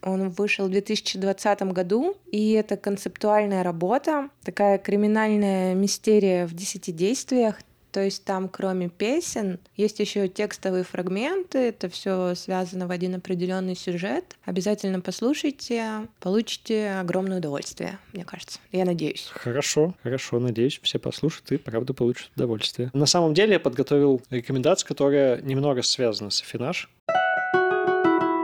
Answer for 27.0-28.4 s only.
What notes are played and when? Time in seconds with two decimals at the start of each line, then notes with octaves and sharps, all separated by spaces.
27.09 E5
27.15 F#5
27.37 E5
27.54 F#4
27.71 G#4
27.87 F#4
28.04 E4
28.21 E4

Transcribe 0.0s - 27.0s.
Он вышел в 2020 году, и это концептуальная работа, такая криминальная мистерия в десяти действиях. То есть там, кроме песен, есть еще текстовые фрагменты. Это все связано в один определенный сюжет. Обязательно послушайте, получите огромное удовольствие, мне кажется. Я надеюсь. Хорошо, хорошо, надеюсь, все послушают и правда получат удовольствие. На самом деле я подготовил рекомендацию, которая немного связана с Афинаж.